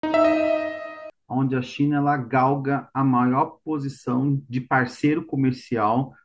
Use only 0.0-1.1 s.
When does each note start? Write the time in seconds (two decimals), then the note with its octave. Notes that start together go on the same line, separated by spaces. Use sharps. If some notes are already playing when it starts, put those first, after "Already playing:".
0.03 D#4
0.14 E5
0.24 D#5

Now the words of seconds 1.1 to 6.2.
onde a China ela galga a maior posição de parceiro comercial